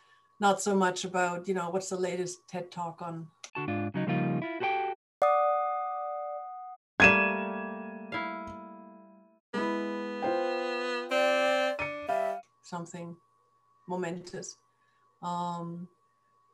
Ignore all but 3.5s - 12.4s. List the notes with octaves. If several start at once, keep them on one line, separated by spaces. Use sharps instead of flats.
D3 F#4 A5
G#2 D4 F4
C#3 F#3 D#4
C#3 F3 G3 A#3 D#4 F4
E4 F4
F#4 G4 A4 B4 G5
D5 F#5 D#6
G3 A3 A#3 G#6 D#7 E7
E4 F5
G#3 B3 E4
F4 C5 G5
C4 D5
D4 C#7 D#7
G3 E5 F5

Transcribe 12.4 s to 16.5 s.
something momentous um